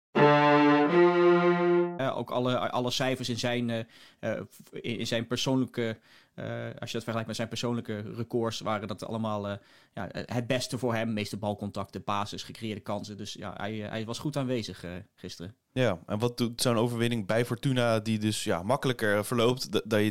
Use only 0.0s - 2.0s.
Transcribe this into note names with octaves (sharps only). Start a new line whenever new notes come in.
D3
F3